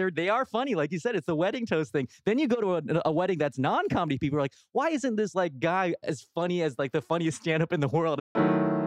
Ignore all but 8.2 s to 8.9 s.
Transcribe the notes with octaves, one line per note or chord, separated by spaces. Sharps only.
D#3 F#3 A3 E4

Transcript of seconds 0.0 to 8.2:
they're they are funny. Like you said, it's the wedding toast thing. Then you go to a, a wedding that's non-comedy, people are like, why isn't this like guy as funny as like the funniest stand-up in the world?